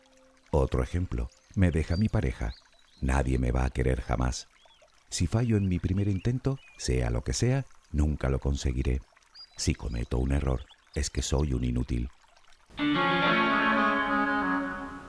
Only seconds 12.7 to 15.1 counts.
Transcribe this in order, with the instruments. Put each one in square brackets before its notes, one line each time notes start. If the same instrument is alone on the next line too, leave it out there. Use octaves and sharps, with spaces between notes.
[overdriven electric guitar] D3
[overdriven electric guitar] F3 [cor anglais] C#4
[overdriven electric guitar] F3
D4
[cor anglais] A3 [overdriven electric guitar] C#4
[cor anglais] G#3
A3
G#3
G#3
G#3
F#3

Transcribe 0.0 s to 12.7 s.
Otro ejemplo, me deja mi pareja. Nadie me va a querer jamás. Si fallo en mi primer intento, sea lo que sea, nunca lo conseguiré. Si cometo un error, es que soy un inútil.